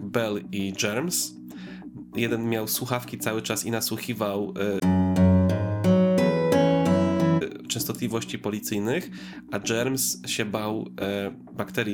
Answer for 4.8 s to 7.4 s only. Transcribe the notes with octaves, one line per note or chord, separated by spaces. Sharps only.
F#2
F#2
G#2
F#3
E2 B4
E2 C#4
F#2 E4
E3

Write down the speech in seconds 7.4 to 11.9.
częstotliwości policyjnych, a Germs się bał bakterii